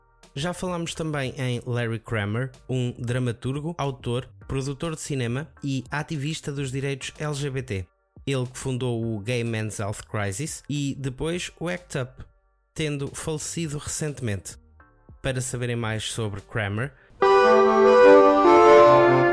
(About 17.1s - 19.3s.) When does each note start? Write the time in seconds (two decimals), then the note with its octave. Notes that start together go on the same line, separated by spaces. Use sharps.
17.22 G4 B4
17.43 A3
17.64 A3
17.84 B4
18.04 D4
18.24 D4
18.44 F4 A4
18.65 D4
18.85 C3
19.06 C3